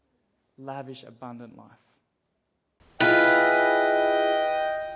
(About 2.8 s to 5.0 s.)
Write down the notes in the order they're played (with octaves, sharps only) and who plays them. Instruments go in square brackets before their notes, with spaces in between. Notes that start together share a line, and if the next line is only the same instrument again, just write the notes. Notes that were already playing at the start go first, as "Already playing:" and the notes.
[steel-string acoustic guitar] E4 F4 G#4 [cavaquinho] B4 [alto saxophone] D#5 [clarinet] G5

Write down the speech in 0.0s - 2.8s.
lavish, abundant life.